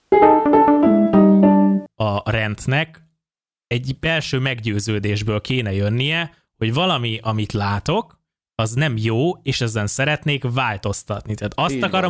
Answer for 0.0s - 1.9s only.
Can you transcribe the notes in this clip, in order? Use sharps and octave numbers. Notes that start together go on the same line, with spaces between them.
G#4
D#4 A4
D4
A4
D4
A3 E4
G#3
G3 D#4
D4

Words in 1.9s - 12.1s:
a rendnek egy belső meggyőződésből kéne jönnie, hogy valami, amit látok, az nem jó, és ezen szeretnék változtatni. Tehát azt Így akarom, van.